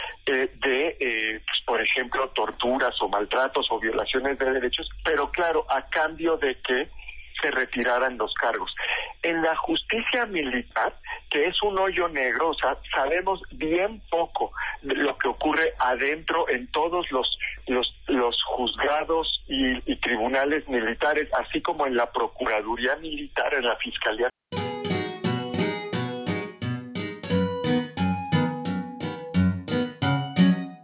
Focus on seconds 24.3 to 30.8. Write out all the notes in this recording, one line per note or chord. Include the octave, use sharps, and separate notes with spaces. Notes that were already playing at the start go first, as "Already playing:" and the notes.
B4
B2 G#4
G#4
G#3 D#4 F#4
B2 F#4
F#4
G#3 D#4 G#4
B2 F#4
G#3 D#4
B2
G#3 D#4
C#5
F#2 B4
D#3 B3
F#2 G#5
D#3 B3
F#2
D#3 B3
F#2
D#3 B3
C#3 F#5
F#3 C#4 D#5